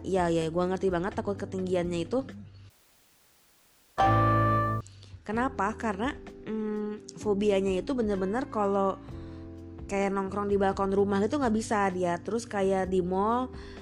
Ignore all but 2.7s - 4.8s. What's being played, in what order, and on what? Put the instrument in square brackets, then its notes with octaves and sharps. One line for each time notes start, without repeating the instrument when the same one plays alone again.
[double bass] A1 A2 [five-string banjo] C4 G5 [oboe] D5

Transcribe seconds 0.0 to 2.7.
Iya ya gue ngerti banget takut ketinggiannya itu.